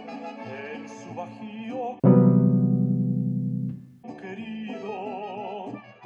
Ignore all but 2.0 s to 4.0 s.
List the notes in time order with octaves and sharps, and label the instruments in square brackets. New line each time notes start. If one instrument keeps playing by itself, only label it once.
[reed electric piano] C3 E3 F#3 G3 B3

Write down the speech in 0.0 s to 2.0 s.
en su bajío